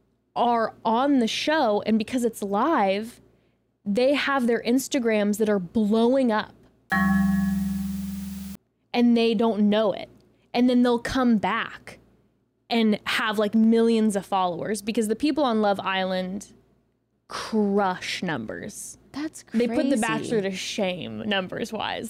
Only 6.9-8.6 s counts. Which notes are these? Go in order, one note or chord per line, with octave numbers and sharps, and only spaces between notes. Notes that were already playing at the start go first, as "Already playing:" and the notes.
D#2 F3 G3 C#6 E6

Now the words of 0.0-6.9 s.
are on the show, and because it's live, they have their Instagrams that are blowing up